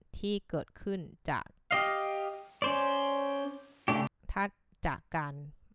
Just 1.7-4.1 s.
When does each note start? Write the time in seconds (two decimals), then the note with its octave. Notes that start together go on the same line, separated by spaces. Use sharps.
1.71 G4 D#5 F5
2.62 C#4 C5 D5
3.88 C#3 A3 D4 G4